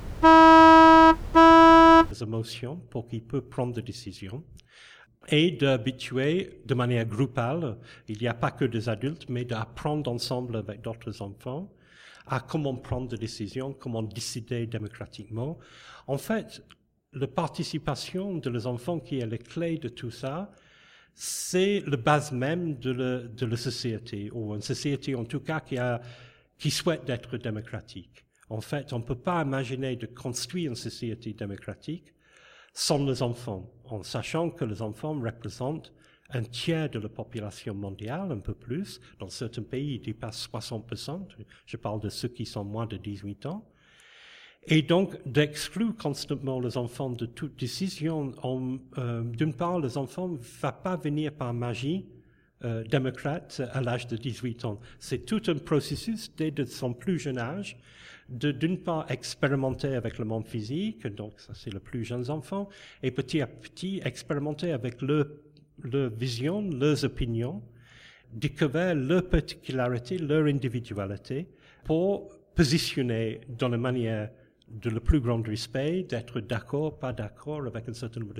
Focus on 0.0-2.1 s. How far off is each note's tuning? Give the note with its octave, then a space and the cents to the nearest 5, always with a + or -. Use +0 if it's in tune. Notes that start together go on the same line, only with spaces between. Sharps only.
E4 -35
E4 -10